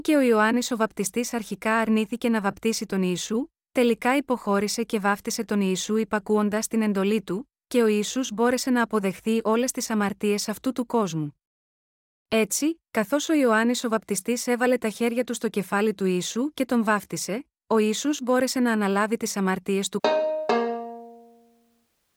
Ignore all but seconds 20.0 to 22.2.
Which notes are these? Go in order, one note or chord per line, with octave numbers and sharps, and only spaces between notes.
D#4
A#3